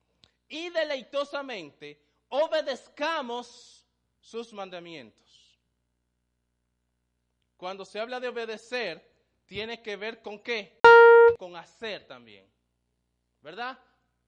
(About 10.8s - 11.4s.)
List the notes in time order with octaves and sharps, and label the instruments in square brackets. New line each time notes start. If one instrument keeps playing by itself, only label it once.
[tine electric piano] A#4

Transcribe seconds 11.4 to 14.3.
Con hacer también. ¿Verdad?